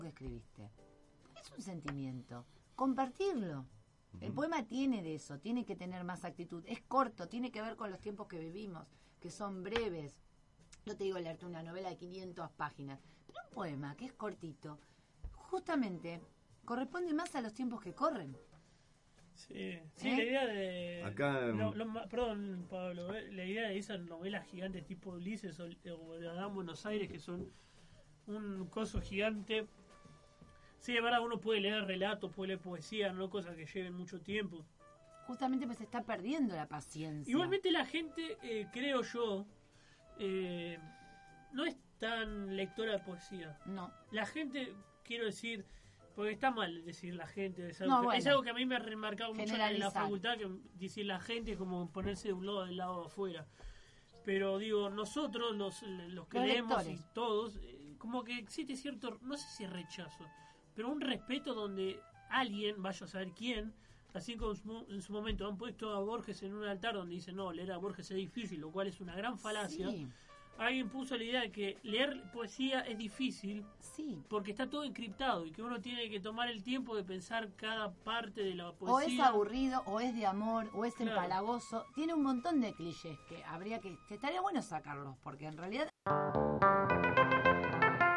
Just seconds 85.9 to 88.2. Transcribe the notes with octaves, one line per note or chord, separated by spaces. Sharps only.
D3 G3
D2
D3 G3
F2 B4
B4
C3 E3 C5
C5
F2 C5
B4
C3 E3
A4
F4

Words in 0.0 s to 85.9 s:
que escribiste. Es un sentimiento, compartirlo. El poema tiene de eso, tiene que tener más actitud. Es corto, tiene que ver con los tiempos que vivimos, que son breves. No te digo leerte una novela de 500 páginas, pero un poema que es cortito, justamente corresponde más a los tiempos que corren. Sí, sí ¿Eh? la idea de... Acá, ma- perdón, Pablo, eh, la idea de esas novelas gigantes tipo Ulises o, o de Adán Buenos Aires, que son un coso gigante. Sí, de verdad, uno puede leer relatos, puede leer poesía, no cosas que lleven mucho tiempo. Justamente pues se está perdiendo la paciencia. Igualmente la gente, eh, creo yo, eh, no es tan lectora de poesía. No, La gente, quiero decir, porque está mal decir la gente, es algo, No, que, bueno. es algo que a mí me ha remarcado mucho en la facultad, que decir la gente es como ponerse de un lado del lado afuera. Pero digo, nosotros, los, los que Los leemos lectores. y todos, eh, como que existe cierto, no sé si rechazo, pero un respeto donde alguien, vaya a saber quién, así como en su- en su momento han puesto a Borges en un altar donde dicen, no, leer a Borges es difícil, lo cual es una gran falacia. Sí. Alguien puso la idea de que leer poesía es difícil sí. porque está todo encriptado y que uno tiene que tomar el tiempo de pensar cada parte de la O es poesía. aburrido, o es de amor, o es Claro. empalagoso. Tiene un montón de clichés que habría que, que estaría bueno sacarlos, porque en realidad